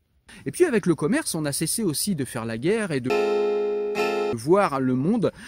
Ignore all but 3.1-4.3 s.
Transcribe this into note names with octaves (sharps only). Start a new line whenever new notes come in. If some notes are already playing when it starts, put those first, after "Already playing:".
Already playing: G#3 C4 F4 A4
G#3 C4 F4 A4